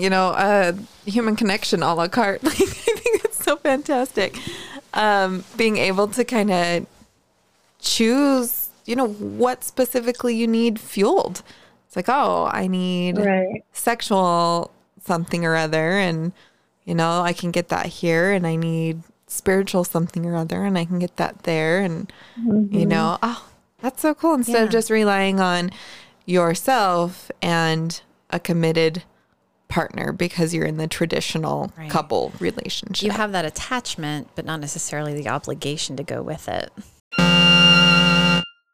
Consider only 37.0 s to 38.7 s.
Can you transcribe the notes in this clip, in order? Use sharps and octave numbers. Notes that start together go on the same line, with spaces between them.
G#1 F3 F6